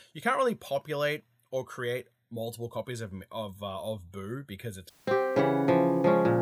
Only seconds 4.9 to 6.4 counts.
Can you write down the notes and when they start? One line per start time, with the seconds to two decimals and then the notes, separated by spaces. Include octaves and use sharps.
5.07 C4 G4
5.36 C#3 E3 F#5
5.68 E3 F3
6.04 F3 G#3 C#4
6.25 A#2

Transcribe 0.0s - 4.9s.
You can't really populate or create multiple copies of of uh, of Boo because it's